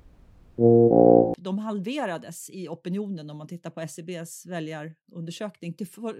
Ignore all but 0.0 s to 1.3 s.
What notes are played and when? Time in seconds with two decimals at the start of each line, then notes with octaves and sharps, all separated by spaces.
0.59 A#2
0.90 A#1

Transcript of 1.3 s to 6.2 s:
De halverades i opinionen om man tittar på SCBs e väljarundersökning, till,